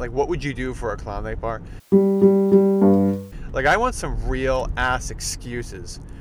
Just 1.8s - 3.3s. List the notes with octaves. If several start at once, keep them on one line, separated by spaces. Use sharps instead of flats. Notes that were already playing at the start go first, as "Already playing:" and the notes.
G3
G3
G3
G2